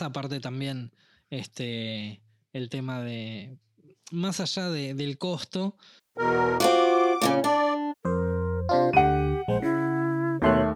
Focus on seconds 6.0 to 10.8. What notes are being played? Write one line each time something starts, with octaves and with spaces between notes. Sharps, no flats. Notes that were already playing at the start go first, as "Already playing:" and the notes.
E2 B2 A#4
C4 F4 F#4 D6
A#2 C#3 C#4
D4 D5
F2 A#4 C5
C3 D4 F4 C5
D2 D3 G4 F#5 D#7
A#1 G#3 C5
C#3 E4
D#2 B2 A3 C#5 C6 F#6